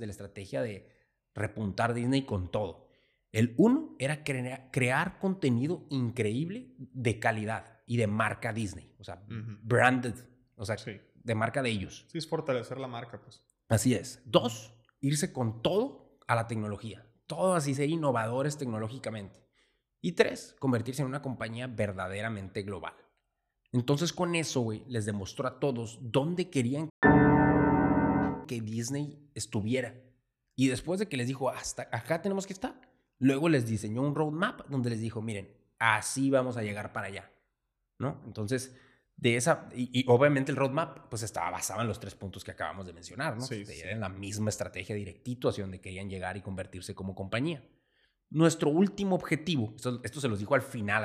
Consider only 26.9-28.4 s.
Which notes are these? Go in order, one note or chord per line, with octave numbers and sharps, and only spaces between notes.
F1 C#2 D3 A6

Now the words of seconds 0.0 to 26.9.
de la estrategia de repuntar Disney con todo. El uno era crear contenido increíble de calidad y de marca Disney, o sea, branded, o sea, de marca de ellos. Sí, es fortalecer la marca, pues. Así es. Dos, irse con todo a la tecnología, todo así ser innovadores tecnológicamente. Y tres, convertirse en una compañía verdaderamente global. Entonces con eso, güey, les demostró a todos dónde querían